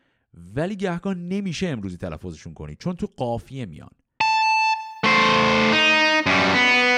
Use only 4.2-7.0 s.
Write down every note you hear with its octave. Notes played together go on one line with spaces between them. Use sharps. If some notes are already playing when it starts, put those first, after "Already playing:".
A5
A3 C5
D#4
F#2 G3
B3